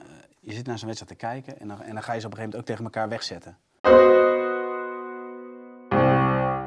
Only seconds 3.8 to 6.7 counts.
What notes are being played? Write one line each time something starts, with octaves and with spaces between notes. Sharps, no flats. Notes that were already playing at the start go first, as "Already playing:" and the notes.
B3 F#4 C5 D#5
C2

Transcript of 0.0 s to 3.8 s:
eh, je zit naar zo'n wedstrijd te kijken en dan, en dan ga je ze op een gegeven moment ook tegen elkaar wegzetten.